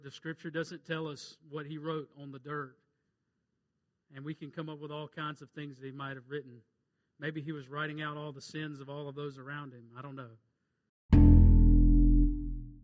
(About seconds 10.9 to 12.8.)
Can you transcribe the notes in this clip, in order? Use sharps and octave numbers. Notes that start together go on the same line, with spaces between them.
E1 D4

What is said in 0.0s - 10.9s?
The scripture doesn't tell us what he wrote on the dirt. And we can come up with all kinds of things that he might have written. Maybe he was writing out all the sins of all of those around him. I don't know.